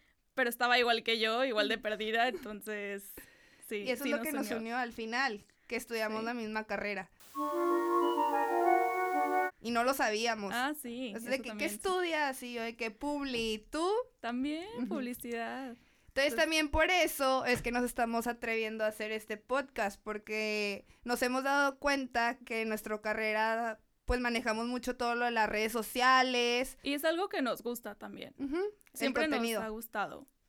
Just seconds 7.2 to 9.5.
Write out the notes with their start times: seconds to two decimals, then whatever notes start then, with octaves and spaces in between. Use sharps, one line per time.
7.35 D4 C#6
7.51 F4
7.68 A#4
7.83 F4
8.00 D4 B5
8.15 D4 A#5
8.32 A#4 G#5
8.47 F4 G5
8.58 G5
8.63 F#4 F#5
8.79 A#4
8.95 F#4
9.12 D4
9.28 F#4